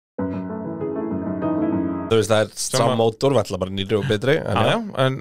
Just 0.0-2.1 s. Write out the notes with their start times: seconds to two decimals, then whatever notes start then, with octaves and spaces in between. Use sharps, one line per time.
0.18 F#2 B4
0.34 F#2
0.49 A3
0.65 E3
0.80 E3 G#4
0.95 A3 E4
1.11 F#2
1.21 D#4
1.27 F#2
1.42 E3 D#4
1.57 A3 E4
1.73 F#2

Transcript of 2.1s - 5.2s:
Þú veist, það er að- mótor, valla bara nýri og betri en Já, já, en,